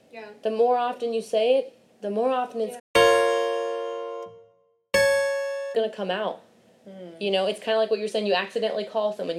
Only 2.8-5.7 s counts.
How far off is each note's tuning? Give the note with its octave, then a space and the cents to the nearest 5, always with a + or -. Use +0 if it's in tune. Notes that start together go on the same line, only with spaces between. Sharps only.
F4 +0 A#4 -20 C#5 +0
C#5 +0 A5 +0